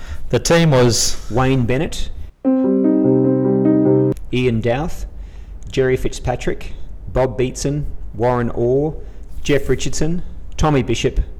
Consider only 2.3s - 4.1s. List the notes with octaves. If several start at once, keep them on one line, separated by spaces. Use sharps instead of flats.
C4
G3
D#4
C3
C4
G3
D#4
C3